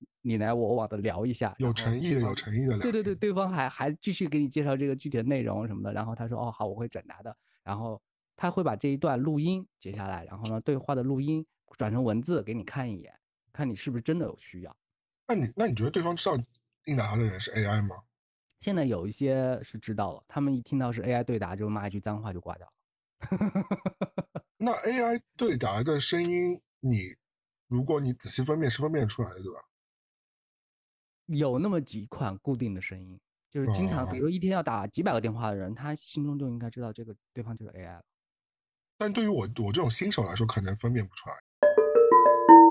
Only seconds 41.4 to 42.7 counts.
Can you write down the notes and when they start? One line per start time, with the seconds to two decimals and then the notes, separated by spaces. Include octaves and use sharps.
41.63 D5
41.78 A4
41.95 A#4
42.12 F4
42.26 D5
42.49 E4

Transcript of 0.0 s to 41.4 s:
你来我往的聊一下，有诚意的，有诚意的聊。对对对，对方还还继续给你介绍这个具体的内容什么的。然后他说：“哦，好，我会转达的。”然后他会把这一段录音截下来，然后呢，对话的录音转成文字给你看一眼，看你是不是真的有需要。那你那你觉得对方知道 应答的人是 AI 吗？现在有一些是知道了，他们一听到是 AI 对答，就骂一句脏话就挂掉了。那 AI 对答的声音，你 如果你仔细分辨，是分辨出来的，对吧？有那么几款固定的声音，就是经常，比如一天要打几百个电话的人，他心中就应该知道这个对方就是 AI 了。但对于我我这种新手来说，可能分辨不出来。